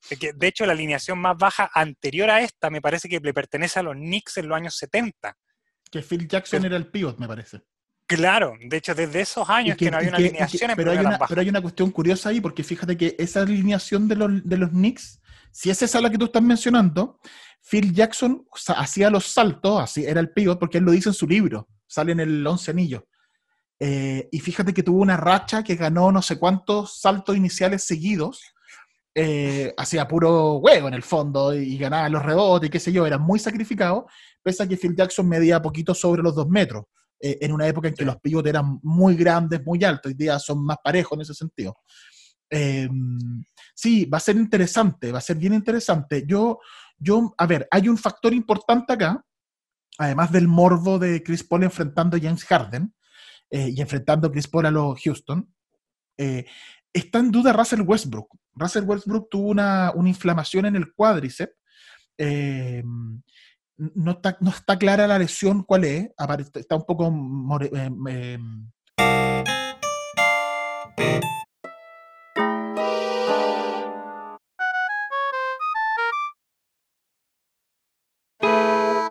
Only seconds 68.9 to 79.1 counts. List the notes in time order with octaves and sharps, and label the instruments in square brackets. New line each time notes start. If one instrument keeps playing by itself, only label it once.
[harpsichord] C2 F#4 F5 A5 D6
C4 G#5
D5
D4 F5 C6
A#1 C3 D#3
A5
[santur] E5
[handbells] A3 G#4 A#6 [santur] E4 G5
[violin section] G4 A#4 B4 [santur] D#5 G5 B5
[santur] G#3 D4 F5
[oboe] F#5
F#5
G#5
C#5
C5
D#6
A5
A#4
D6
[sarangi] A3 [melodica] E4 [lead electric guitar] G#4 B4